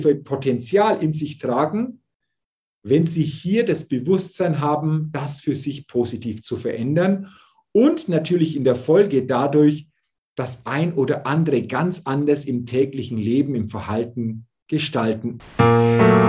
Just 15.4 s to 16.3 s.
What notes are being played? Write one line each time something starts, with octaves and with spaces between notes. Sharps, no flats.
A#2 A#3
F#3 A3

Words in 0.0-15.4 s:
viel Potenzial in sich tragen, wenn sie hier das Bewusstsein haben, das für sich positiv zu verändern und natürlich in der Folge dadurch das ein oder andere ganz anders im täglichen Leben, im Verhalten gestalten